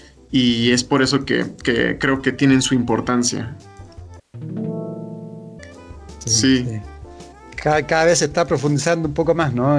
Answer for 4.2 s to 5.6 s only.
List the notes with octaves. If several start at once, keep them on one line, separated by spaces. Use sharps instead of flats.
A#2
D#3
F#3
A3
E3